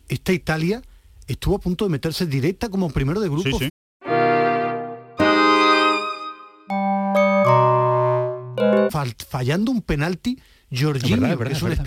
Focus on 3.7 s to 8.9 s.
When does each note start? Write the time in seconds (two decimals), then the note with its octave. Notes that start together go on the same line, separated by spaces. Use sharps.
4.04 B2 D#3 F4 G4
5.20 G#3 D#4 G4 C5 D#6
6.70 G3 G5
7.15 D5 D#6 C#7
7.45 B2 A#5 C6 D6
8.58 G#3 B4 C5
8.73 G4 C5